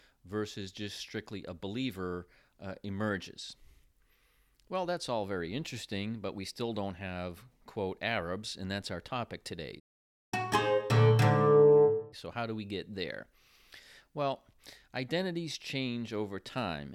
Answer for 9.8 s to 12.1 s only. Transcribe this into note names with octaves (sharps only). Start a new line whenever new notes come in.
F#4
D#4 G#4 C5
A#2 D3 A3
G#2 D3